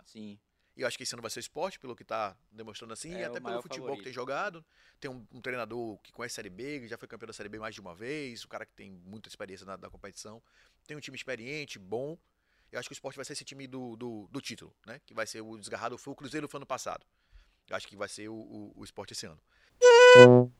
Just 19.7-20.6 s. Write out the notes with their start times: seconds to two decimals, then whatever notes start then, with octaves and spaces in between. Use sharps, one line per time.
19.82 B4
19.91 A#4
19.98 B4
20.15 B2